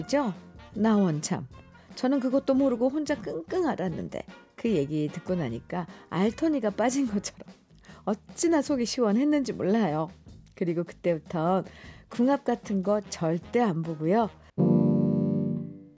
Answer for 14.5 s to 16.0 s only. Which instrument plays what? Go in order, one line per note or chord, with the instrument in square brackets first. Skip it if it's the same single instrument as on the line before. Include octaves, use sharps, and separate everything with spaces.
[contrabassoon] G2 [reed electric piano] D3 F3 A#3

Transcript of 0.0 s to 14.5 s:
있죠? 나 원참. 저는 그것도 모르고 혼자 끙끙 앓았는데 그 얘기 듣고 나니까 알토니가 빠진 것처럼 어찌나 속이 시원했는지 몰라요. 그리고 그때부터 궁합 같은 거 절대 안 보고요.